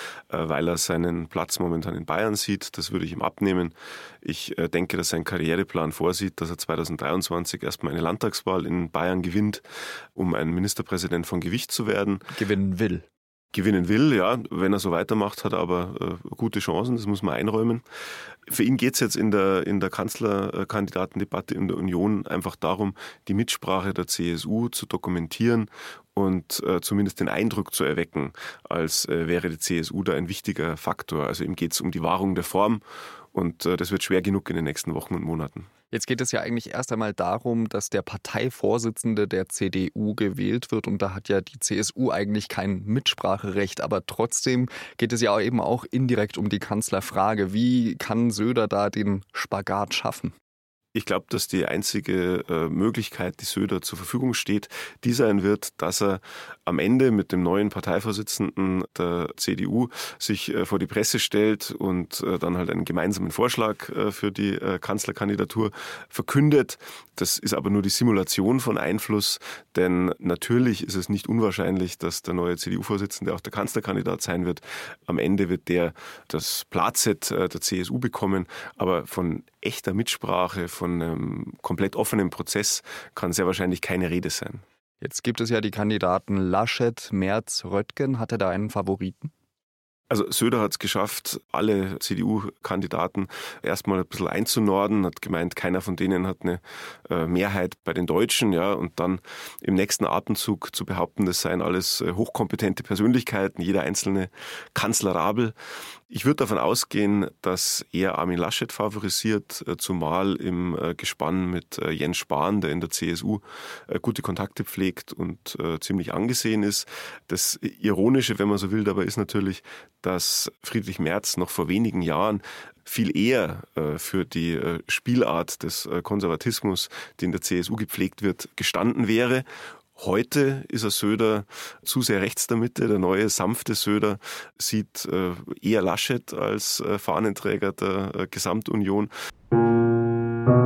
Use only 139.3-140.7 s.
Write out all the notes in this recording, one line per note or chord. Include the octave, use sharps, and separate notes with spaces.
A#2
B2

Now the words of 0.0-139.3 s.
äh, weil er seinen Platz momentan in Bayern sieht. Das würde ich ihm abnehmen. Ich äh, denke, dass sein Karriereplan vorsieht, dass er 2023 erstmal eine Landtagswahl in Bayern gewinnt, um ein Ministerpräsident von Gewicht zu werden. Gewinnen will gewinnen will. Ja, wenn er so weitermacht, hat er aber äh, gute Chancen, das muss man einräumen. Für ihn geht es jetzt in der, in der Kanzlerkandidatendebatte in der Union einfach darum, die Mitsprache der CSU zu dokumentieren und äh, zumindest den Eindruck zu erwecken, als äh, wäre die CSU da ein wichtiger Faktor. Also ihm geht es um die Wahrung der Form und äh, das wird schwer genug in den nächsten Wochen und Monaten. Jetzt geht es ja eigentlich erst einmal darum, dass der Parteivorsitzende der CDU gewählt wird und da hat ja die CSU eigentlich kein Mitspracherecht, aber trotzdem geht es ja eben auch indirekt um die Kanzlerfrage. Wie kann Söder da den Spagat schaffen? Ich glaube, dass die einzige äh, Möglichkeit, die Söder zur Verfügung steht, die sein wird, dass er am Ende mit dem neuen Parteivorsitzenden der CDU sich äh, vor die Presse stellt und äh, dann halt einen gemeinsamen Vorschlag äh, für die äh, Kanzlerkandidatur verkündet. Das ist aber nur die Simulation von Einfluss, denn natürlich ist es nicht unwahrscheinlich, dass der neue CDU-Vorsitzende auch der Kanzlerkandidat sein wird. Am Ende wird der das Platzett äh, der CSU bekommen, aber von echter Mitsprache, von einem komplett offenen Prozess kann sehr wahrscheinlich keine Rede sein. Jetzt gibt es ja die Kandidaten Laschet, Merz, Röttgen. Hat er da einen Favoriten? Also Söder hat es geschafft, alle CDU-Kandidaten erstmal ein bisschen einzunorden, hat gemeint, keiner von denen hat eine äh, Mehrheit bei den Deutschen, ja, und dann im nächsten Atemzug zu behaupten, das seien alles äh, hochkompetente Persönlichkeiten, jeder einzelne kanzlerabel. Ich würde davon ausgehen, dass er Armin Laschet favorisiert, äh, zumal im Gespann mit Jens Spahn, der in der CSU gute Kontakte pflegt und ziemlich angesehen ist. Das Ironische, wenn man so will, dabei ist natürlich, dass Friedrich Merz noch vor wenigen Jahren viel eher äh, für die äh, Spielart des äh, Konservatismus, die in der CSU gepflegt wird, gestanden wäre Heute ist er Söder zu sehr rechts der Mitte. Der neue sanfte Söder sieht äh, eher Laschet als äh, Fahnenträger der äh, Gesamtunion.